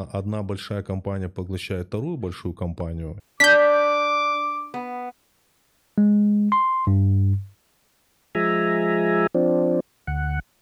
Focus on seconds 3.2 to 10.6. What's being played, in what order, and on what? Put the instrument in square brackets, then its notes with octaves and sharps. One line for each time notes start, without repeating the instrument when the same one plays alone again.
[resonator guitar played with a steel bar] D4 [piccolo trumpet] D6 [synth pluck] G6 B6
[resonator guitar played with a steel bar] B3
[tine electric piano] G#3
C6
G2
[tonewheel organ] F3 G#3 E5 G#5 A#5
F3 C4 D4
D2 F#5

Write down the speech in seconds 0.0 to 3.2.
одна большая компания поглощает вторую большую компанию,